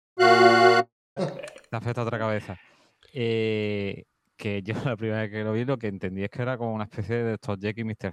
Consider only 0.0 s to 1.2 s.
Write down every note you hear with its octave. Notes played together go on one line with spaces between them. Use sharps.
A#2 F#4 F5 F#6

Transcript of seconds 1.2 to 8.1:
Te afecta otra cabeza. Eh, que yo la primera vez que lo vi lo que entendí es que era como una especie de estos Jack y Mr.